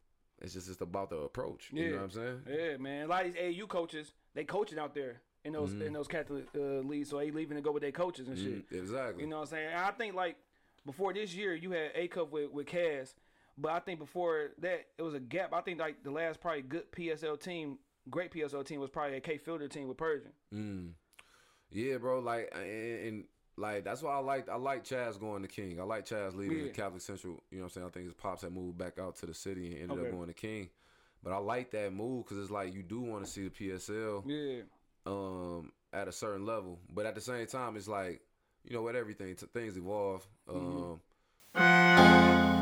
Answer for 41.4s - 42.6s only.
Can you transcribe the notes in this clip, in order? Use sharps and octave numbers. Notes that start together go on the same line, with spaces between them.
F3 F#5
F2 G#3